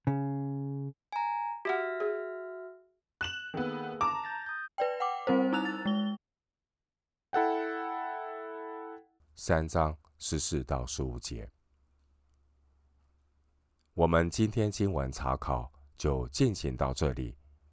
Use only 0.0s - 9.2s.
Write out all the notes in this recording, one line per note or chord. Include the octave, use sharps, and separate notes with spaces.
C#3
G#5 A#5
F#4 G4 E5 F#5 F6
G#4
F#6 E7 F#7
D#3 A#3 B3 G#4 A4
A5 A#5 D6
G6 A6 A#6
D#6 G6
B4 D5 G5
F#5 G5 D6
G3 C4 A#4 C5
D#4 E4 A#5 E6 F#6 F7
A6
G#3 G7
E4 A4 F#5 G5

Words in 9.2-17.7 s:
三章十四到十五节。我们今天经文查考就进行到这里。